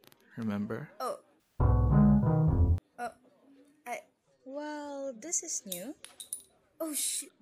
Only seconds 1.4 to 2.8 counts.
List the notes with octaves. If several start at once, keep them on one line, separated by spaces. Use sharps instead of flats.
B1 G#2 B2
B1 D3 F#3 G#3
B2 D#3
D#1 F2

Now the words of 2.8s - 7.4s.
oh, I, Well, this is new. oh shit.